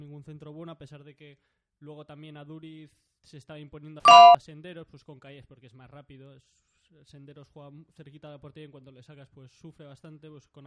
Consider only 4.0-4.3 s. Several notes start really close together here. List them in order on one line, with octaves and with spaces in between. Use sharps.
D6 F5 B5